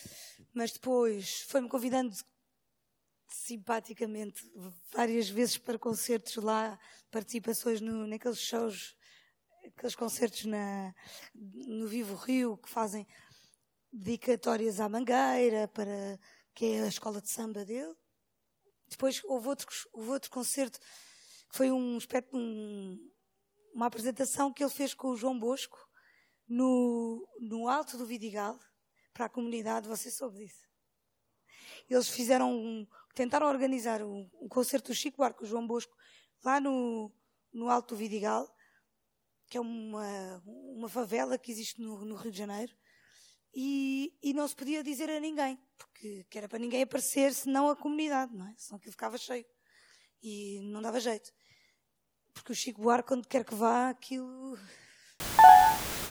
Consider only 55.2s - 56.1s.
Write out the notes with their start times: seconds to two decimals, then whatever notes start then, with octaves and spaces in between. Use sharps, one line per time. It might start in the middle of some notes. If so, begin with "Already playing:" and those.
55.39 A5
55.44 F#5
55.49 G#5